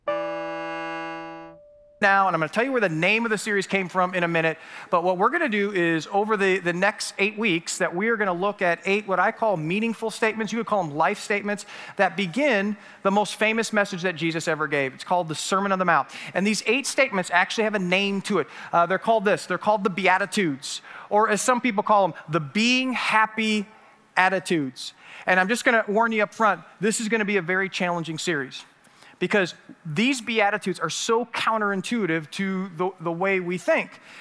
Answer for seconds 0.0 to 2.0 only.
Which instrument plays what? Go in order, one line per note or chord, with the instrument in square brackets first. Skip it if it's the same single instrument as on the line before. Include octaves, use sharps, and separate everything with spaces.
[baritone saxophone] E3 [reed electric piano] D5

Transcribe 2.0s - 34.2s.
Now, and I'm going to tell you where the name of the series came from in a minute. But what we're going to do is over the, the next eight weeks that we are going to look at eight what I call meaningful statements. You would call them life statements that begin the most famous message that Jesus ever gave. It's called the Sermon on the Mount. And these eight statements actually have a name to it. Uh, they're called this. They're called the Beatitudes, or as some people call them, the being happy attitudes. And I'm just going to warn you up front this is going to be a very challenging series because these Beatitudes are so counterintuitive to the, the way we think.